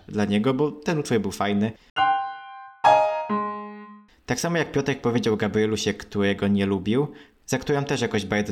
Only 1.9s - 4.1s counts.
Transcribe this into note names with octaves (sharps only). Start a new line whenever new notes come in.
G5 C6 F#6 F7
D#5 F5 G#5 A#5
G#3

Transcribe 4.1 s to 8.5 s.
Tak samo jak Piotrek powiedział Gabrielusie, którego nie lubił, za którym też jakoś bardzo